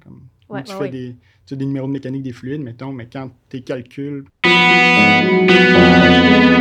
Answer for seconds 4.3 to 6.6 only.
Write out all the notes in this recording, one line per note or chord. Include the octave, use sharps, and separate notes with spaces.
F3 B3
F3
G#2
F#3
F3 B3
F2
F2
G#3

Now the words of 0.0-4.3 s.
Comme, tu fais Des, tu des numéros de mécanique des fluides, mettons, mais quand, tes calculs,